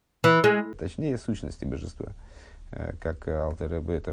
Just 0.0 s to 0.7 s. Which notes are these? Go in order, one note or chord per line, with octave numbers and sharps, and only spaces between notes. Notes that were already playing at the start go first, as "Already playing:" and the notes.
E3
G#3